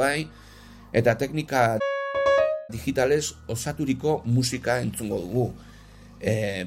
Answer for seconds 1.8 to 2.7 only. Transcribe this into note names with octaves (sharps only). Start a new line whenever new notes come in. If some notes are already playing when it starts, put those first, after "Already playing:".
Already playing: C#5
C#5
C#5
D#5